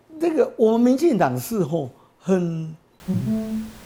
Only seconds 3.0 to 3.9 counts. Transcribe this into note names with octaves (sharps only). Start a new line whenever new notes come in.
F#3
A2
C3
A3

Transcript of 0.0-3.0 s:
这个我们民进党是吼很